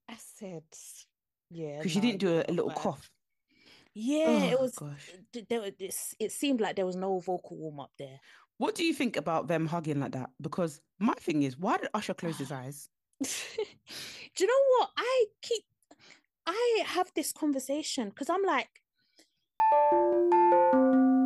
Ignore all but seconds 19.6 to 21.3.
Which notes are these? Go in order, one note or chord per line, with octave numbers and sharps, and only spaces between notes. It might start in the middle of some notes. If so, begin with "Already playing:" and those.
Already playing: A5
D5
F4
F4
A5
C5
C4
C4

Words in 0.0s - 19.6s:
I said, yeah. Because she didn't do a, a little bad. cough. Yeah, it Oh was. gosh. There, was- it, it seemed like there was no vocal warm up there. What do you think about them hugging like that? Because my thing is, why did Usher close his eyes? Do you know what? I keep, I have this conversation because I'm like,